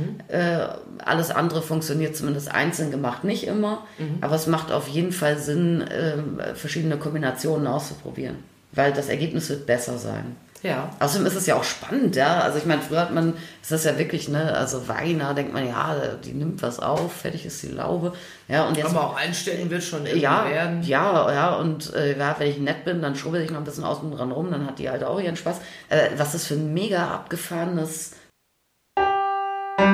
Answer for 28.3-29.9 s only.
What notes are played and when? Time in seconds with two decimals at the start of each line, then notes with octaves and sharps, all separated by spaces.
28.97 G4
29.78 G3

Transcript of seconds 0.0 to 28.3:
Äh, alles andere funktioniert zumindest einzeln gemacht nicht immer. Aber es macht auf jeden Fall Sinn, ähm, verschiedene Kombinationen auszuprobieren. Weil das Ergebnis wird besser sein. Ja. Außerdem ist es ja auch spannend, ja. Also ich meine, früher hat man, ist ja wirklich, ne, also Vagina, denkt man, ja, die nimmt was auf, fertig ist die Laube. Ja, und jetzt. Aber auch einstecken wird schon irgendwie ja, werden. ja, ja, und äh, ja, wenn ich nett bin, dann schrubbel ich noch ein bisschen außen dran rum, dann hat die halt auch ihren Spaß. Äh, was das für ein mega abgefahrenes